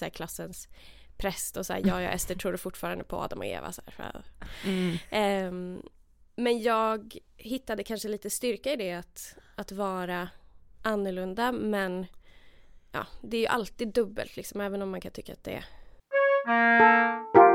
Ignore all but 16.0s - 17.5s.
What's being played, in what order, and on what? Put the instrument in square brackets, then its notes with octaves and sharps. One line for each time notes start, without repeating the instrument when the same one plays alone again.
[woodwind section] C#5
A#3
[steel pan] A4
F4 G4 A#4